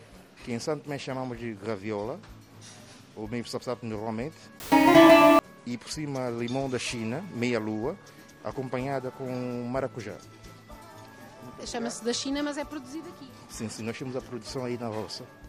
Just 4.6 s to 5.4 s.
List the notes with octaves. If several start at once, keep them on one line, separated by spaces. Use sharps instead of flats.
C#4 D#4
F4
D4 E4
D4 E4